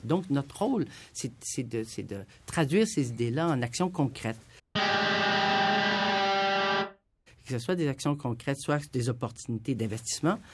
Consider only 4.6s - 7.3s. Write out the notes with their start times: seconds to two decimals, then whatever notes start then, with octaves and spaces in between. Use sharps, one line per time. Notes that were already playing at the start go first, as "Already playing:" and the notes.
4.76 G3 G#3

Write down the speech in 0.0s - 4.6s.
Donc, notre rôle, c'est de, traduire ces idées-là en actions concrètes